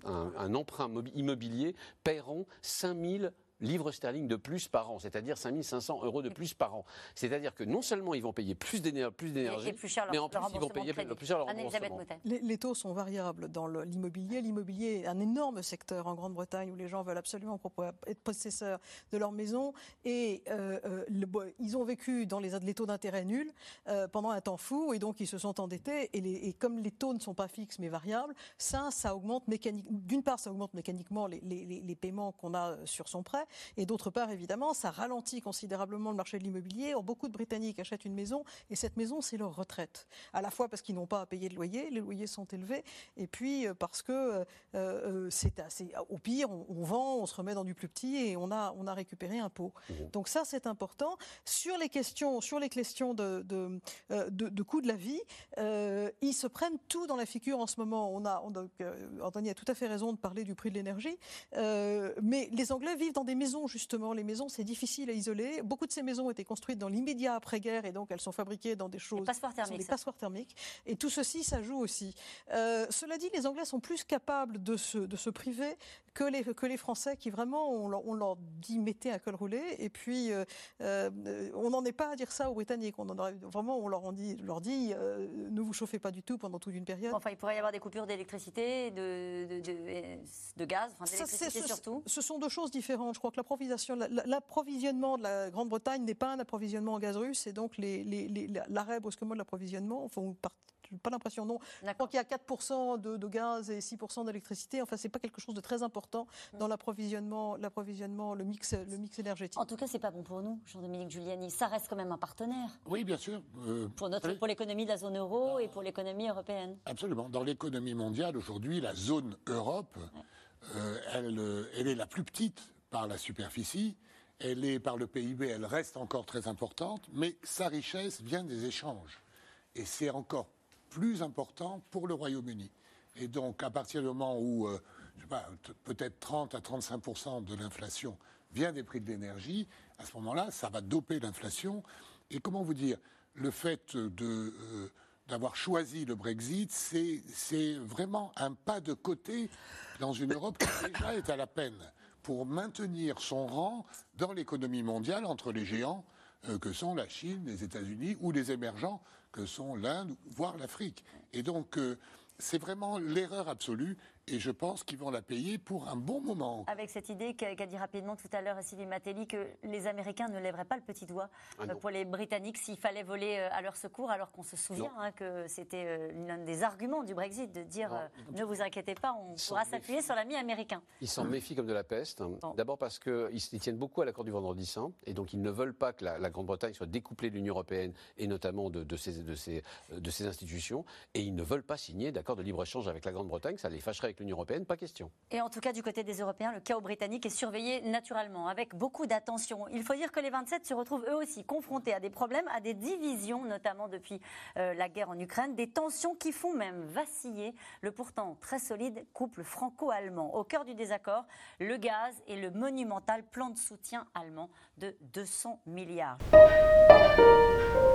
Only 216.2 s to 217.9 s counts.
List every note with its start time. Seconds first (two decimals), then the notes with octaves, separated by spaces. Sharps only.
216.33 D#5
216.90 D5
217.18 A#4
217.75 C5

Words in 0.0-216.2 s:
un emprunt immobilier, paieront 5000 livres sterling de plus par an, c'est-à-dire 5500 euros de plus par an. C'est-à-dire que non seulement ils vont payer plus d'énergie, mais en plus ils vont payer plus cher leur remboursement. Les, les, taux sont variables dans l'immobilier. L'immobilier est un énorme secteur en Grande-Bretagne où les gens veulent absolument être possesseurs de leur maison et euh, euh, le, ils ont vécu dans les, les taux d'intérêt nuls euh, pendant un temps fou et donc ils se sont endettés et, les, et, comme les taux ne sont pas fixes mais variables, ça, ça augmente mécaniquement. D'une part, ça augmente mécaniquement les, les paiements qu'on a sur son prêt et d'autre part, évidemment, ça ralentit considérablement le marché de l'immobilier. Beaucoup de Britanniques achètent une maison et cette maison, c'est leur retraite. À la fois parce qu'ils n'ont pas à payer de loyer, les loyers sont élevés, et puis euh, parce que euh, euh, c'est assez. Au pire, on, vend, on se remet dans du plus petit et on a, on a récupéré un pot. Mmh. Donc ça, c'est important. Sur les questions, sur les questions de, de, de, coût de la vie, ils se prennent tout dans la figure en ce moment. On a, Anthony a tout à fait raison de parler du prix de l'énergie, mais les Anglais vivent dans des maisons justement. Les maisons, c'est difficile à isoler. Beaucoup de ces maisons ont été construites dans l'immédiat après-guerre et donc elles sont fabriquées dans des choses. Les passoires thermiques. Des passoires thermiques. Et tout ceci, ça joue aussi. Euh, cela dit, les Anglais sont plus capables de se, de se priver que les, que les Français qui vraiment, on leur, on leur dit mettez un col roulé. Et puis, euh, euh, on n'en est pas à dire ça aux Britanniques. On en vraiment, on leur dit, leur dit ne vous chauffez pas du tout pendant toute une période. Enfin, il pourrait y avoir des coupures d'électricité, de, de, de, gaz, enfin, d'électricité surtout. Ce sont deux choses différentes. Je crois la l'approvisionnement de la Grande-Bretagne n'est pas un approvisionnement en gaz russe, et donc l'arrêt brusquement de l'approvisionnement, enfin, pas l'impression, non. Je crois qu'il y a 4% de, gaz et 6% d'électricité. Enfin, c'est pas quelque chose de très important dans l'approvisionnement, l'approvisionnement, le mix, le mix énergétique. En tout cas, c'est pas bon pour nous, Jean-Dominique Giuliani. Ça reste quand même un partenaire. Oui, bien sûr. Euh, pour notre, pour l'économie de la zone euro et pour l'économie européenne. Absolument. Dans l'économie mondiale aujourd'hui, la zone Europe, euh, elle, euh, elle est la plus petite par la superficie. Elle est par le PIB, elle reste encore très importante, mais sa richesse vient des échanges. Et c'est encore plus important pour le Royaume-Uni. Et donc, à partir du moment où, euh, je sais pas, peut-être 30 à 35 de l'inflation vient des prix de l'énergie, à ce moment-là, ça va doper l'inflation. Et comment vous dire, le fait de euh, d'avoir choisi le Brexit, c'est vraiment un pas de côté dans une Europe qui déjà est à la peine pour maintenir son rang dans l'économie mondiale entre les géants euh, que sont la Chine, les États-Unis ou les émergents que sont l'Inde, voire l'Afrique. Et donc, euh, c'est vraiment l'erreur absolue et je pense qu'ils vont la payer pour un bon moment. Avec cette idée qu'a dit rapidement tout à l'heure Sylvie Matelli que les Américains ne lèveraient pas le petit doigt ah euh, pour les Britanniques s'il fallait voler euh, à leur secours, alors qu'on se souvient hein, que c'était euh, l'un des arguments du Brexit de dire ne vous inquiétez pas, on pourra s'appuyer sur l'ami américain. Ils s'en méfient comme de la peste. D'abord parce qu'ils tiennent beaucoup à l'accord du vendredi saint et donc ils ne veulent pas que la, Grande-Bretagne soit découplée de l'Union européenne et notamment de, de, ses, de, ses, de ses institutions et ils ne veulent pas signer d'accord de libre-échange avec la Grande-Bretagne, ça les fâcherait avec l'Union européenne, pas question. Et en tout cas, du côté des Européens, le chaos britannique est surveillé naturellement, avec beaucoup d'attention. Il faut dire que les 27 se retrouvent eux aussi confrontés à des problèmes, à des divisions, notamment depuis euh, la guerre en Ukraine, des tensions qui font même vaciller le pourtant très solide couple franco-allemand. Au cœur du désaccord, le gaz et le monumental plan de soutien allemand de 200 milliards.